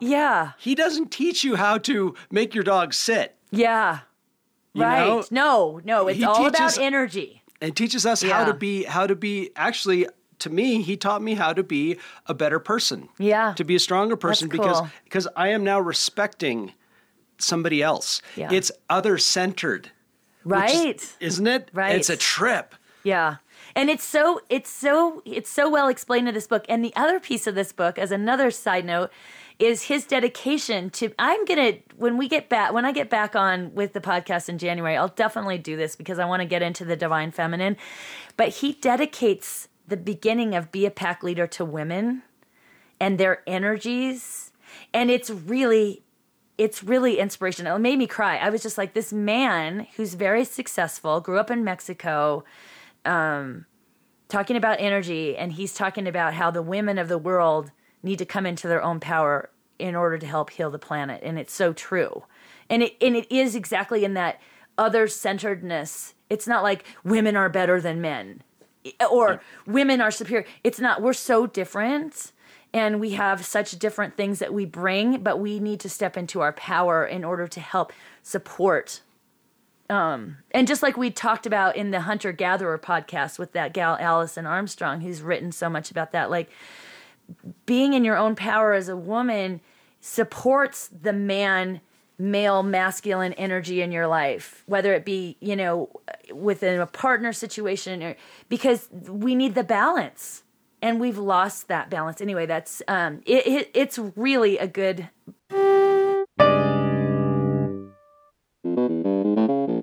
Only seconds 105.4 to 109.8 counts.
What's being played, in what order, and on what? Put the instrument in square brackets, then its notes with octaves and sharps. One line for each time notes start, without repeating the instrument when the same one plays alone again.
[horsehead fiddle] G4
[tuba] G2 [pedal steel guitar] C#3 G#3 D#5 [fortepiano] D5
[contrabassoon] F2
B2
E2
G2
G#2
A2
C#3
A#1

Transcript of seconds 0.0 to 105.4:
yeah, He doesn't teach you how to make your dog sit. yeah. You right? know? no, no. It's He all teaches- about energy. and teaches us how to be how to be actually to me he taught me how to be a better person Yeah. to be a stronger person because because i am now respecting somebody else Yeah. it's other centered Right. isn't it Right. it's a trip Yeah. And it's so it's so it's so well explained in this book. And the other piece of this book, as another side note, is his dedication to I'm gonna when we get back when I get back on with the podcast in January, I'll definitely do this because I want to get into the divine feminine. But he dedicates the beginning of Be a Pack Leader to women and their energies. And it's really it's really inspirational. It made me cry. I was just like, this man who's very successful, grew up in Mexico, um, talking about energy, and he's talking about how the women of the world need to come into their own power in order to help heal the planet. And it's so true. And it and it is exactly in that other centeredness. It's not like women are better than men or women are superior. It's not. We're so different and we have such different things that we bring, but we need to step into our power in order to help support. Um, and just like we talked about in the hunter gatherer podcast with that gal Alison Armstrong, who's written so much about that, like being in your own power as a woman supports the man male masculine energy in your life whether it be you know within a partner situation or because we need the balance and we've lost that balance. Anyway that's um it, it it's really a good